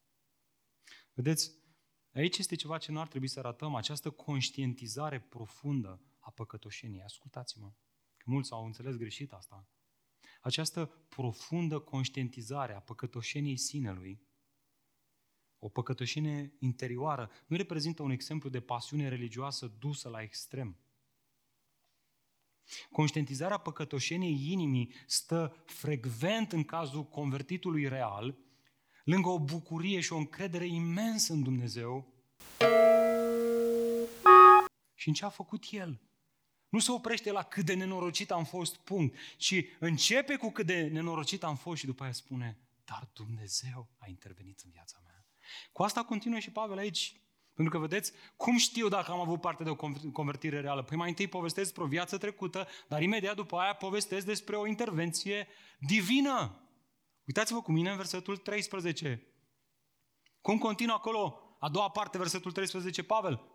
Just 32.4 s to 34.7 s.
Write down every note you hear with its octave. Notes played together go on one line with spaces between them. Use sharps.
A#3 E5
F#4 G#5 D#6